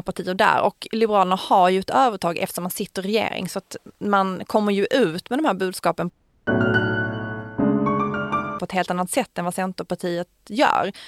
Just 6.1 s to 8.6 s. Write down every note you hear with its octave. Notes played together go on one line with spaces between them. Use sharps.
B1 A2 F#3 C#4 F#6
F6
F#6
D2 C#3 G#3 D4
C#6
D6
F6
D6